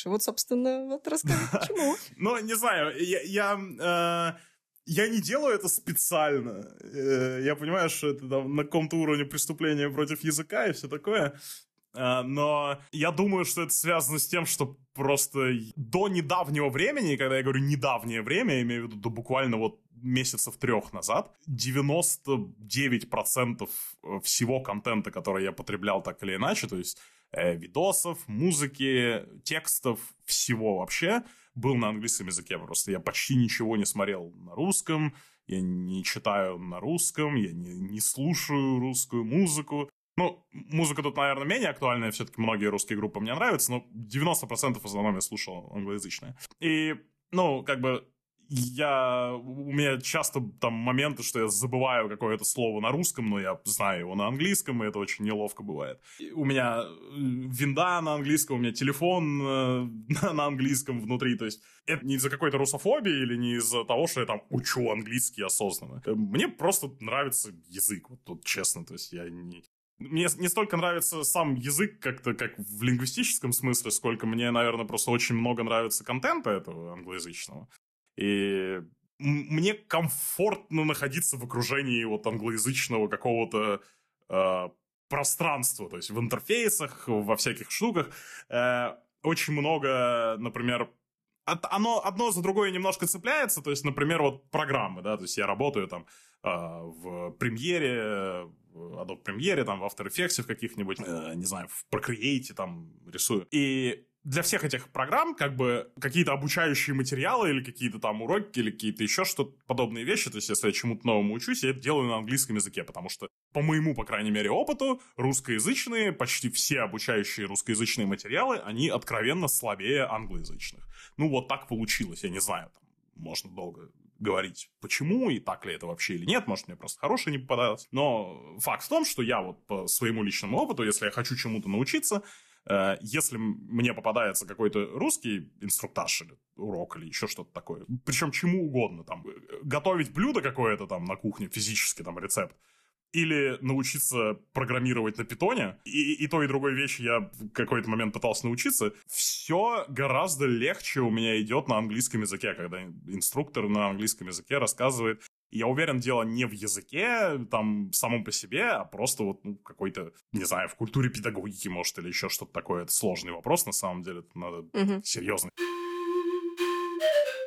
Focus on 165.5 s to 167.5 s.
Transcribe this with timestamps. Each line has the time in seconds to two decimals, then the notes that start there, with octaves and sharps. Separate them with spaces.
165.58 F4
166.58 F4
167.00 D#5
167.12 D5
167.25 C5